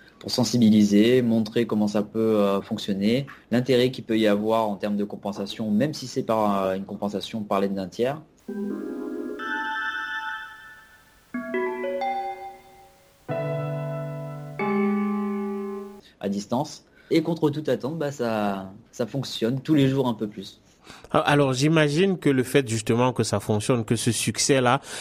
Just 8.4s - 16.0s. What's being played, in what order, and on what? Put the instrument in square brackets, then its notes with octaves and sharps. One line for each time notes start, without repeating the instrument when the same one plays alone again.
[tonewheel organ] G#3 B3 G4
B3 C4 D4 D#4 F4 G#4
A5 E6 F#6 G6 A6
[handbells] B3
F#4
A5
C#5
G5
[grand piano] D3 B3 [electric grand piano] B4 E5
[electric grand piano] G#3 C#7 [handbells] G4 [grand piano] G#5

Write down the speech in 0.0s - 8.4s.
sensibiliser, montrer comment ça peut euh, fonctionner, l'intérêt qu'il peut y avoir en termes de compensation, même si c'est par une compensation par l'aide d'un tiers